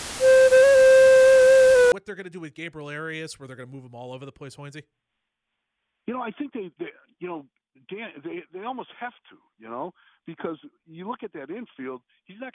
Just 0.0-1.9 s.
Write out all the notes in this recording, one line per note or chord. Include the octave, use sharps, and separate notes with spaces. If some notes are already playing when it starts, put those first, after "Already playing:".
C5
C5
C#5
C5
B4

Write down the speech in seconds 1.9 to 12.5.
what they're going to do with Gabriel Arias, where they're going to move him all over the place, Hoynesy? You know, I think they, they you know, Dan, they they almost have to, you know, because you look at that infield, he's not